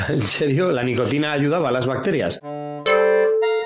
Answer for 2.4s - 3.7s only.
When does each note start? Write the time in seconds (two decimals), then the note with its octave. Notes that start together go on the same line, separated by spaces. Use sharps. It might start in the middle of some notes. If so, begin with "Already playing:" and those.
2.42 D3
2.86 G3 A4 C5 D5
3.42 F5 A#5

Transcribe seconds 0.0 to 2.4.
¿En serio? ¿La nicotina ayudaba a las bacterias?